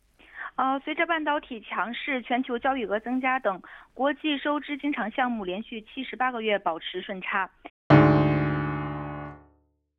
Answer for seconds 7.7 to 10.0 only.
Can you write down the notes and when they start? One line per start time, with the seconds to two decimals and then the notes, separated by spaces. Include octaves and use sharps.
7.90 D2 G#2 D4